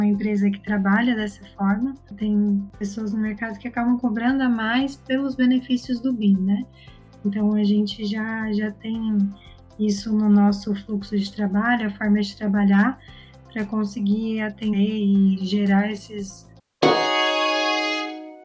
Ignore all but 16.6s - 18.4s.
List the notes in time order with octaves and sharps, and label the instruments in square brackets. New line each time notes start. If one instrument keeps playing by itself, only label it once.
[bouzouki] D#4 [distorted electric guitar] G#4 [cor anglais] C#5 [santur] F#5